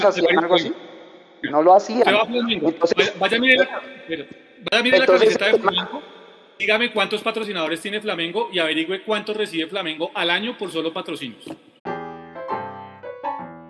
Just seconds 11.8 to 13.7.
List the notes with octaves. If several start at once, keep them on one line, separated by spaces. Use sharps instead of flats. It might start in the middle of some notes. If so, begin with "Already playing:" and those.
E2 G4 G#4
E4 C5
G2 C3 G4 A4 C6
B4 C#5
C#4 C#5 G#5 A5 B5
E2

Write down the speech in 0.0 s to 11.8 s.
hacían algo así. No lo hacían. Entonces, vaya a mirar la camiseta de Flamengo. Dígame cuántos patrocinadores tiene Flamengo y averigüe cuánto recibe Flamengo al año por solo patrocinios.